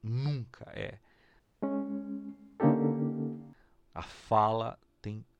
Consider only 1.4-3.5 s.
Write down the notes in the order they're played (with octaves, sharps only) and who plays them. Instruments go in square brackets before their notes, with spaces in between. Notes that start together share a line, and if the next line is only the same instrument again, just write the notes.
[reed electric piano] G#3 C#4
D3 A#3 C#4 D#4 G4 A4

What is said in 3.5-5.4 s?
A fala tem